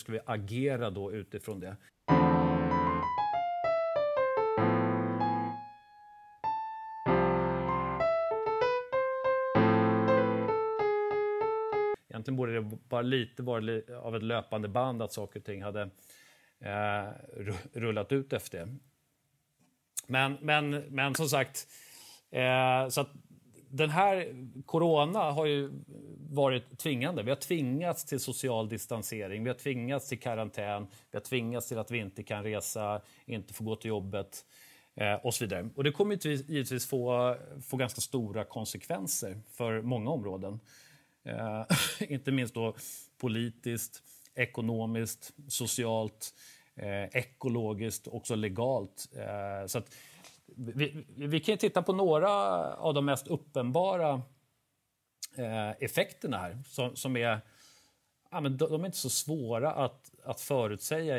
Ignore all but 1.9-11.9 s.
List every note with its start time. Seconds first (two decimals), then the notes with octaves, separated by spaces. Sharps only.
2.08 E2 D3 F3 A3 C4 B5
2.71 B5
2.87 C6
3.03 B5
3.18 G#5
3.33 F5
3.64 E5
3.96 D5
4.17 C5
4.37 A4
4.57 A2 F3 B3
5.20 G#5
6.44 A5
7.06 C2 C3 F3
7.68 C6
8.00 E5
8.31 A4
8.46 A4
8.61 B4
8.92 C5
9.24 C5
9.55 A2 F3 A3 C4
10.08 C5
10.17 B4
10.48 A4
10.79 G#4
11.11 G#4
11.41 A4
11.72 G#4